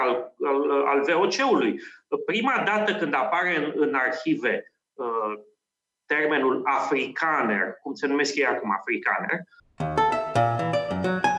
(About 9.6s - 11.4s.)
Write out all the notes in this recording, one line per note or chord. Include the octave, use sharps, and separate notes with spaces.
D#2
A4
E5
A#2
E3
D5
F#2
F#3
G#5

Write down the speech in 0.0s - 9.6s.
al, al, al VOC-ului. Prima dată când apare în, în arhive uh, termenul africaner, cum se numesc ei acum africaner,